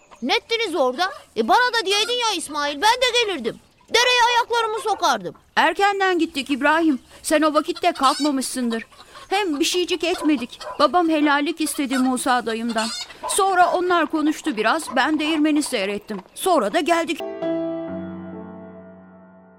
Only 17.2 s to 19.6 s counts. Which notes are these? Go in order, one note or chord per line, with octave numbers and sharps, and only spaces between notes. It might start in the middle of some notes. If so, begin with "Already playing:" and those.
Already playing: A3 E4 G4
E3 E4
F#2
A3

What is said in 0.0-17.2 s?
nettiniz orada? E bana da diyeydin ya İsmail ben de gelirdim. Dereye ayaklarımı sokardım. Erkenden gittik İbrahim. Sen o vakitte kalkmamışsındır. Hem bir şeycik etmedik. Babam helallik istedi Musa dayımdan. Sonra onlar konuştu biraz. Ben değirmeni seyrettim. Sonra da geldik